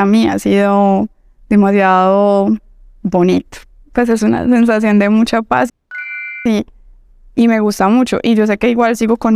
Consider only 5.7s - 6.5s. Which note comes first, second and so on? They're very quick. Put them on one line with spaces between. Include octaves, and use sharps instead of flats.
F#6 C7 D7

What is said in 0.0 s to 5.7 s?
mí ha sido demasiado bonito, pues es una sensación de mucha paz